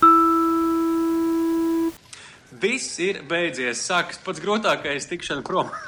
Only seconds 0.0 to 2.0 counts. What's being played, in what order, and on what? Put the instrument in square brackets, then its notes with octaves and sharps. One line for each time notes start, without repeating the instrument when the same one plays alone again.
[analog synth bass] E4 [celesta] E6